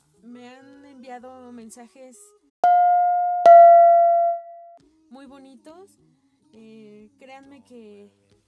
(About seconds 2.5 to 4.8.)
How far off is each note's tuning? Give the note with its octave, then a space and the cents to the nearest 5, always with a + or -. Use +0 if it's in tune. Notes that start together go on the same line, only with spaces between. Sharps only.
F5 +30
F5 -35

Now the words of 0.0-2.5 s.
me han enviado mensajes